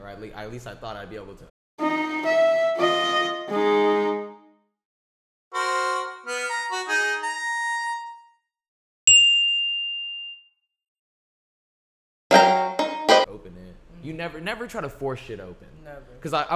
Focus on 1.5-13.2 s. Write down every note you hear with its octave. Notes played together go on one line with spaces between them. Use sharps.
D#4
E5
F4 D#5
G#3 D#4
F#4 A#4 C5
B3 F6
A#5
F#4
D#4 G#4 D#5
A#5
F7
F#3 F5 G5 A#5
D#4
G4 B4 C5 D#5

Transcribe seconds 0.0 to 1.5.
Or at least, at least I thought I'd be able to